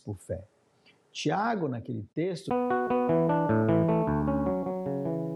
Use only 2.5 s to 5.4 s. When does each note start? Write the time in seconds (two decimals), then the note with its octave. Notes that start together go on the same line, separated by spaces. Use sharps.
2.51 B3
2.70 F#4
2.90 B3
3.09 E3
3.29 D4
3.49 A2
3.69 E3
3.88 A3
4.07 D2
4.27 C#4
4.46 F#3
4.66 F#3
4.86 C#3
5.05 E3